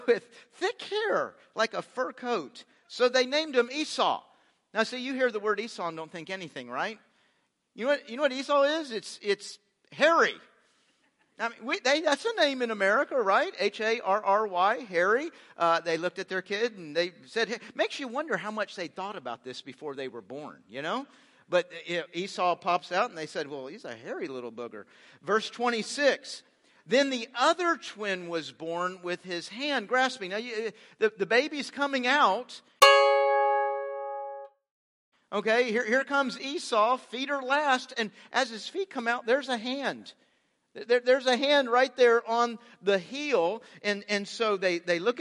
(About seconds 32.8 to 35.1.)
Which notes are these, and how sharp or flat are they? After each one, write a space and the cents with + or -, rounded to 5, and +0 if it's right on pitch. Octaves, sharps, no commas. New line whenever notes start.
G#4 +0 C#5 +0